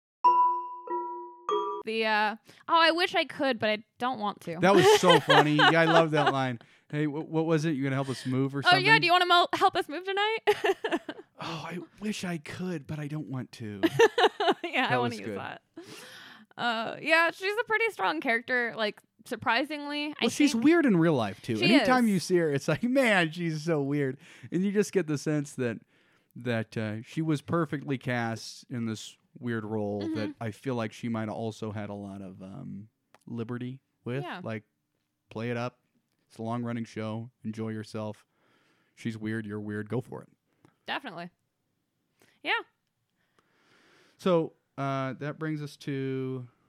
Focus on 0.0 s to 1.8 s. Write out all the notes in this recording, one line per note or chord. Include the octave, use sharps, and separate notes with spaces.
F4 B4 B5
F4 B4
F4 G#4 B4 D6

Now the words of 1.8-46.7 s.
the uh oh I wish I could, but I don't want to. That was so funny. Yeah, I love that line. Hey, wh- what was it? You gonna help us move or something? oh yeah, do you want to help us move tonight? oh, I wish I could, but I don't want to. yeah, I want to use good. that. Uh, yeah, she's a pretty strong character. Like surprisingly, I Well, she's think- weird in real life too. Anytime is. you see her, it's like, man, she's so weird, and you just get the sense that that uh, she was perfectly cast in this weird role Mm-hmm. that I feel like she might have also had a lot of um, liberty with. Yeah. Like, play it up. It's a long running show. Enjoy yourself. She's weird. You're weird. Go for it. definitely. Yeah, So uh, that brings us to